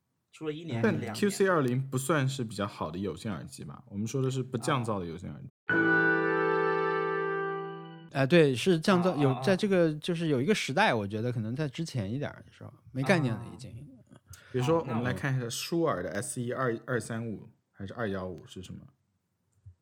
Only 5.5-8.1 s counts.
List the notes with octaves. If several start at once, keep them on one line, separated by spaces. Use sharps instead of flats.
E3 G3 E4 G4 A4 F#6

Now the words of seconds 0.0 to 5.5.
出了一年但 QC 年。二零不算是比较好的有线耳机吧？我们说的是不降噪的有线耳机。